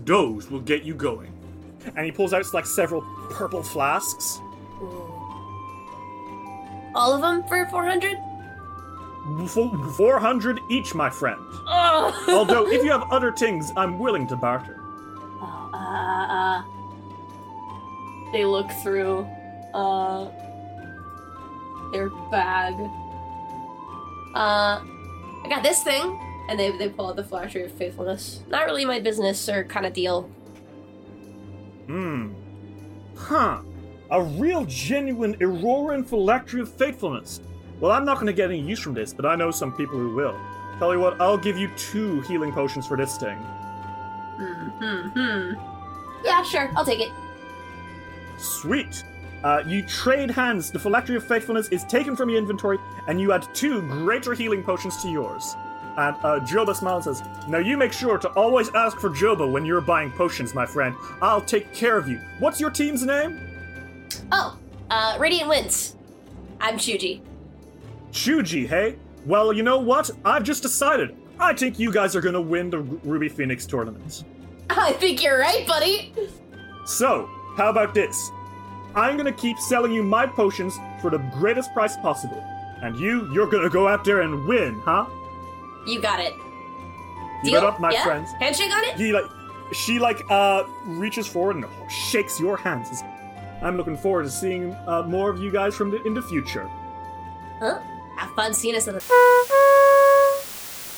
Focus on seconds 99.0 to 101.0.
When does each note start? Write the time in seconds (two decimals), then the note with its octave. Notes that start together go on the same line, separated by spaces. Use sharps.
99.11 B4
99.52 C#5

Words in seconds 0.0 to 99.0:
those will get you going. And he pulls out like several purple flasks. All of them for 400? 400 each, my friend. Oh! Although, if you have other things, I'm willing to barter. Uh, They look through uh their bag. uh, I got this thing. And they, they pull out the phylactery of faithfulness. Not really my business or kind of deal. Hmm. Huh. A real genuine Auroran phylactery of faithfulness. Well, I'm not going to get any use from this, but I know some people who will. Tell you what, I'll give you two healing potions for this thing. Hmm, hmm, hmm. Yeah, sure, I'll take it. Sweet. Uh, you trade hands. The phylactery of faithfulness is taken from your inventory, and you add two greater healing potions to yours. And uh, Joba smiles and says, Now you make sure to always ask for Joba when you're buying potions, my friend. I'll take care of you. What's your team's name? Oh, uh, Radiant Winds. I'm Shuji. Chuji, hey? Well, you know what? I've just decided. I think you guys are gonna win the Ruby Phoenix tournament. I think you're right, buddy. So, how about this? I'm gonna keep selling you my potions for the greatest price possible. And you, you're gonna go out there and win, huh? You got it. Deal? it up, my Yeah? friends. Handshake on it? He like, she like, uh, reaches forward and shakes your hands. I'm looking forward to seeing uh, more of you guys from the in the future. Huh? Have fun seeing us at the